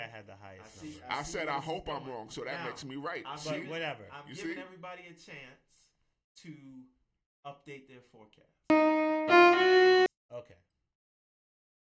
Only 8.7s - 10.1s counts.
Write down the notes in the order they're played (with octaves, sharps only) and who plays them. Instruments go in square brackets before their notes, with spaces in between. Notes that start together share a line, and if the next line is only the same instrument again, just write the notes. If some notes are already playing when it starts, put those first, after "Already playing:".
Already playing: [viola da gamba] D#4
F4
F#4